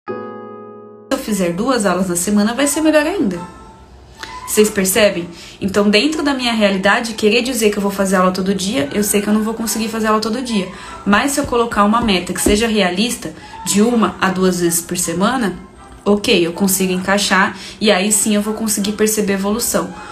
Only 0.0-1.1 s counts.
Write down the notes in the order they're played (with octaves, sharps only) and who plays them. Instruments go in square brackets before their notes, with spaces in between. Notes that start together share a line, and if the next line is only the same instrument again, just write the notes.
[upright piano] A2 G#3 B3 F#4 B4 [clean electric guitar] G#4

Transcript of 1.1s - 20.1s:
eu fizer duas aulas na semana vai ser melhor ainda. Vocês percebem? Então, dentro da minha realidade, querer dizer que eu vou fazer aula todo dia, eu sei que eu não vou conseguir fazer aula todo dia. Mas se eu colocar uma meta que seja realista, de uma a duas vezes por semana, ok, eu consigo encaixar e aí sim eu vou conseguir perceber evolução.